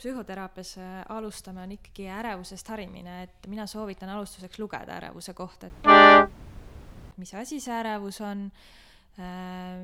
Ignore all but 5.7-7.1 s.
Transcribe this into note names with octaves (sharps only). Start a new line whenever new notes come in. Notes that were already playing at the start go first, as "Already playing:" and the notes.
G#3 D4 G4 D5